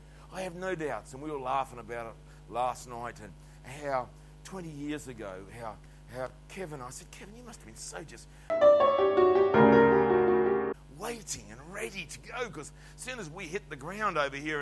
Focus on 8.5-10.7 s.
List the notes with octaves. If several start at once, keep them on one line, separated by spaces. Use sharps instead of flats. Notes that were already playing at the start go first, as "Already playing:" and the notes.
Already playing: E5
D5
C#5
G4
F#4
G4
D2 C#3 G3 A#4
A#4
G4
F#4
F#4
G4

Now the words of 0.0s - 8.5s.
I have no doubts, and we were laughing about it last night, and how 20 years ago, how how Kevin, I said, Kevin, you must have been so just